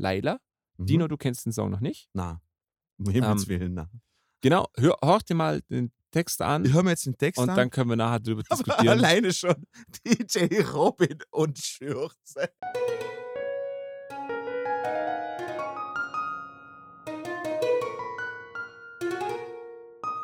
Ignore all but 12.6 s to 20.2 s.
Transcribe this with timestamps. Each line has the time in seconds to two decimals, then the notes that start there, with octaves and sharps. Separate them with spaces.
12.62 F#5
12.75 B4
12.88 A#4
13.01 B4
13.36 C#5
14.10 C#4
14.29 A#4
14.47 B4
14.65 G#5
14.84 D#4 F#5
14.95 F5
15.07 F#5
15.39 F4
15.48 D#4
15.59 C#4 C#6
15.76 D#6
15.96 F6
16.14 D#6
17.07 D#4
17.25 F4
17.45 D#4
17.62 B4
17.81 A#4 C#6
17.99 B5
18.18 F#6
18.55 F6
19.01 F4
19.11 F#4
19.21 G#4
19.29 A#4
20.04 D#6